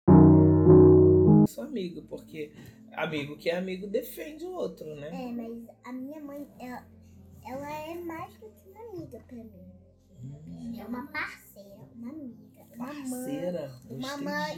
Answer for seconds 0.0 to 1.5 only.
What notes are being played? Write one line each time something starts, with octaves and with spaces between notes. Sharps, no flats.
F#2 D#3 F#3
F#2 D#3 F#3
D#3 G#3